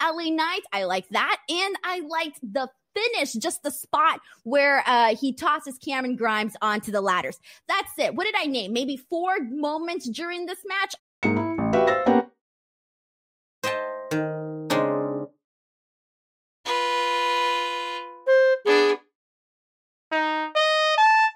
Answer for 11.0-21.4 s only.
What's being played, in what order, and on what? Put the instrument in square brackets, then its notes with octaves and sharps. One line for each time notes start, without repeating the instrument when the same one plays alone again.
[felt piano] G#2 A#3 C#7
E4
A1
F#4 G4 B4 E5 F5 G5
C5 F5 E6 A6 A#6
A#3 B3 C#4 G4 F#5 G5
[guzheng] C5 D#5 E5 G5 A5
D#3
C#3 G#3 C4 D4 D#4
[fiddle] F4 B4
[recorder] C5
[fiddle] B3 D4 [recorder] G#4
[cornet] D#4
D#5
A5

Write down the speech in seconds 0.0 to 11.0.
LA Knight. I liked that. And I liked the finish just the spot where uh, he tosses Cameron Grimes onto the ladders. That's it. What did I name? Maybe four moments during this match?